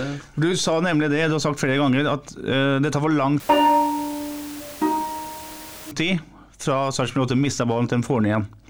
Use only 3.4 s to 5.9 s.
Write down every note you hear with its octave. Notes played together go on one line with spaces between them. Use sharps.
D4 D5 A#5
D#4